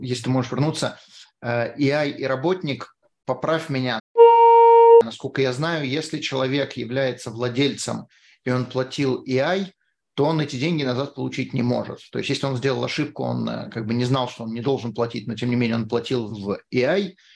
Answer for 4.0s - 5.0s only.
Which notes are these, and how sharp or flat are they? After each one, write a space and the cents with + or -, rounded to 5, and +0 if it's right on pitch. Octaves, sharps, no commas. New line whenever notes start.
A#4 -10